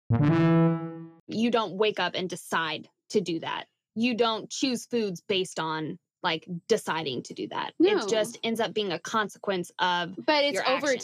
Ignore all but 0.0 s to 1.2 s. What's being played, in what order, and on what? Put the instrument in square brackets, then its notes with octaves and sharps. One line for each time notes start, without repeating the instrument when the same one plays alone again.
[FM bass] A#2
D3
E3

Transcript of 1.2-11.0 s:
You don't wake up and decide to do that. You don't choose foods based on like deciding to do that. No. It just ends up being a consequence of But it's over actions.